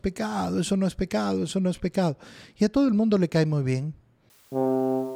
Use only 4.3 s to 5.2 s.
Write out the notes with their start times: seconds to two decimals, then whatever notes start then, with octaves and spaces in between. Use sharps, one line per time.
4.53 C3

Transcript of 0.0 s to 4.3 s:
pecado, eso no es pecado, eso no es pecado. Y a todo el mundo le cae muy bien,